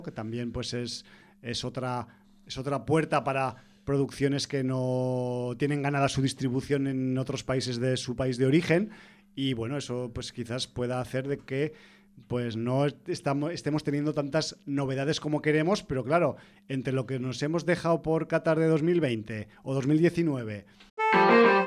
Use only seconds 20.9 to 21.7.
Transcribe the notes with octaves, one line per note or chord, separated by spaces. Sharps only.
A4
F3 G3
A#3 C5
G3 C5